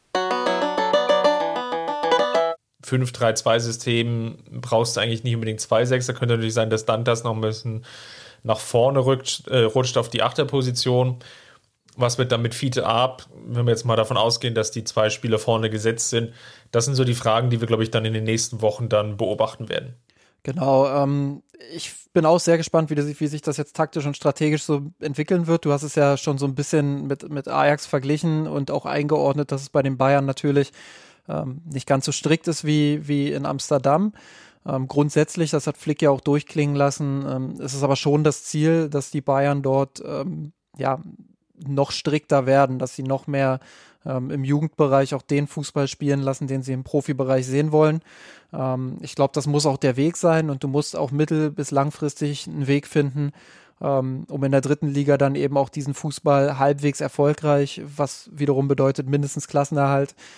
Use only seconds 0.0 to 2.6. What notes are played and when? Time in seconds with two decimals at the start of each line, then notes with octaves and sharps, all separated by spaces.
0.15 F#3 F#4
0.31 B3
0.46 F#3 E4
0.62 D4
0.78 F#3 A4
0.93 B3 D5
1.09 F#3 D5
1.24 D4 D5
1.40 E3
1.56 B3
1.72 E3
1.88 D4
2.03 E3
2.11 B4
2.19 B3 D5
2.34 E3 E5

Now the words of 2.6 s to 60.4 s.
5-3-2-System brauchst du eigentlich nicht unbedingt zwei Sechser. Könnte natürlich sein, dass Dantas noch ein bisschen nach vorne rückt, äh, rutscht auf die Achterposition. Was wird dann mit Fiete ab, wenn wir jetzt mal davon ausgehen, dass die zwei Spieler vorne gesetzt sind? Das sind so die Fragen, die wir, glaube ich, dann in den nächsten Wochen dann beobachten werden. Genau, ähm, ich bin auch sehr gespannt, wie, das, wie, sich das jetzt taktisch und strategisch so entwickeln wird. Du hast es ja schon so ein bisschen mit, mit Ajax verglichen und auch eingeordnet, dass es bei den Bayern natürlich ähm, nicht ganz so strikt ist wie, wie in Amsterdam. Ähm, grundsätzlich, das hat Flick ja auch durchklingen lassen, ähm, ist es aber schon das Ziel, dass die Bayern dort ähm, ja noch strikter werden, dass sie noch mehr ähm, im Jugendbereich auch den Fußball spielen lassen, den sie im Profibereich sehen wollen. Ähm, ich glaube, das muss auch der Weg sein und du musst auch mittel- bis langfristig einen Weg finden, ähm, um in der dritten Liga dann eben auch diesen Fußball halbwegs erfolgreich, was wiederum bedeutet mindestens Klassenerhalt,